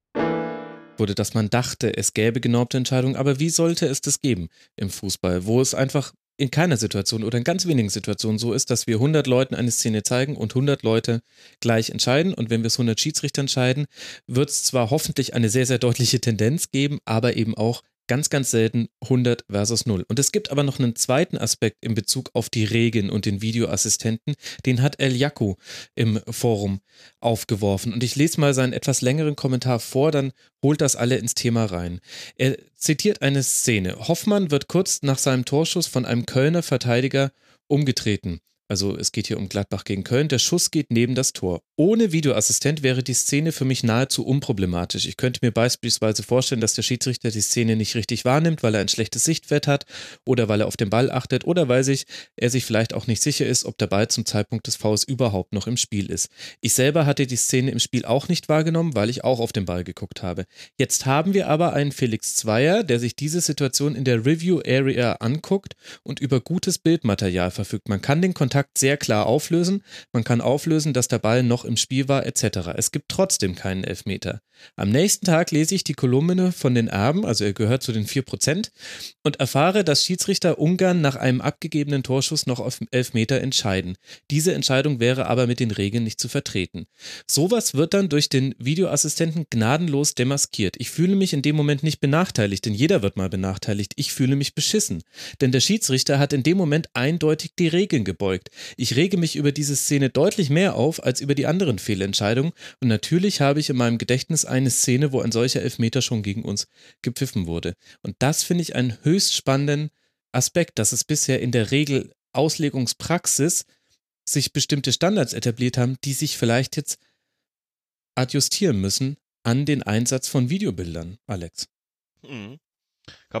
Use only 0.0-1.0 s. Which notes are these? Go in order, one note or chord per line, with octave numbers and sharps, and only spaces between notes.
E3 A3 A#3 D4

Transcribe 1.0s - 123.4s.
wurde, dass man dachte, es gäbe genormte Entscheidungen. Aber wie sollte es das geben im Fußball, wo es einfach in keiner Situation oder in ganz wenigen Situationen so ist, dass wir 100 Leuten eine Szene zeigen und 100 Leute gleich entscheiden. Und wenn wir es 100 Schiedsrichter entscheiden, wird es zwar hoffentlich eine sehr, sehr deutliche Tendenz geben, aber eben auch ganz, ganz selten 100 versus 0. Und es gibt aber noch einen zweiten Aspekt in Bezug auf die Regeln und den Videoassistenten. Den hat El Yaku im Forum aufgeworfen. Und ich lese mal seinen etwas längeren Kommentar vor, dann holt das alle ins Thema rein. Er zitiert eine Szene. Hoffmann wird kurz nach seinem Torschuss von einem Kölner Verteidiger umgetreten. Also es geht hier um Gladbach gegen Köln. Der Schuss geht neben das Tor. Ohne Videoassistent wäre die Szene für mich nahezu unproblematisch. Ich könnte mir beispielsweise vorstellen, dass der Schiedsrichter die Szene nicht richtig wahrnimmt, weil er ein schlechtes Sichtwert hat oder weil er auf den Ball achtet oder weil sich er sich vielleicht auch nicht sicher ist, ob der Ball zum Zeitpunkt des Fouls überhaupt noch im Spiel ist. Ich selber hatte die Szene im Spiel auch nicht wahrgenommen, weil ich auch auf den Ball geguckt habe. Jetzt haben wir aber einen Felix Zweier, der sich diese Situation in der Review Area anguckt und über gutes Bildmaterial verfügt. Man kann den Kontakt sehr klar auflösen, man kann auflösen, dass der Ball noch im Spiel war, etc. Es gibt trotzdem keinen Elfmeter. Am nächsten Tag lese ich die Kolumne von den Erben, also er gehört zu den 4%, und erfahre, dass Schiedsrichter Ungarn nach einem abgegebenen Torschuss noch auf Elfmeter entscheiden. Diese Entscheidung wäre aber mit den Regeln nicht zu vertreten. Sowas wird dann durch den Videoassistenten gnadenlos demaskiert. Ich fühle mich in dem Moment nicht benachteiligt, denn jeder wird mal benachteiligt. Ich fühle mich beschissen. Denn der Schiedsrichter hat in dem Moment eindeutig die Regeln gebeugt. Ich rege mich über diese Szene deutlich mehr auf als über die anderen Fehlentscheidungen und natürlich habe ich in meinem Gedächtnis eine Szene, wo ein solcher Elfmeter schon gegen uns gepfiffen wurde. Und das finde ich einen höchst spannenden Aspekt, dass es bisher in der Regel Auslegungspraxis sich bestimmte Standards etabliert haben, die sich vielleicht jetzt adjustieren müssen an den Einsatz von Videobildern, Alex. Mhm. Kann